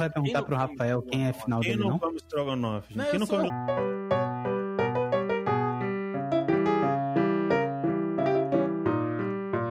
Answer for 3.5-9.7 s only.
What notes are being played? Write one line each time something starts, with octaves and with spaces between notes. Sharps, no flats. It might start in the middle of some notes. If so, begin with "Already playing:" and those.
Already playing: B2
C#5
G3 B4
B2 C#5
G3 B4
B2 A#4
B4
G3 C#5
A#4
B2 G#4
G3
C#3
E4
E3 G3 G4
G#4
C#3
E3 G3
C#3 A#4
E3 G3
C#3 E4
G4
E4
E3 G3 C#4
A#2 D#4
G3
A#2